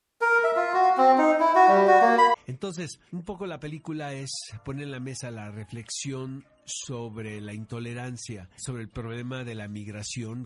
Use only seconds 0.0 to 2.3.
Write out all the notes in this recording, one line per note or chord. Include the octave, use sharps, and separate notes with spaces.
A#4
E5
F4
F#4
C4
D#4
E4
F#4
G3
F#4
A#3
B5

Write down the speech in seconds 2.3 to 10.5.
Entonces, un poco la película es poner en la mesa la reflexión sobre la intolerancia, sobre el problema de la migración,